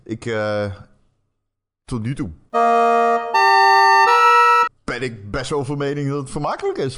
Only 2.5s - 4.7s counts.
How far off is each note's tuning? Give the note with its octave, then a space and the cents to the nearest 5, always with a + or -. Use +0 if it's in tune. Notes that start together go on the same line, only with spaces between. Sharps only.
A#3 +0 D#5 +0
G4 +0 A5 +45
A#4 +40 A#5 +25 E6 +0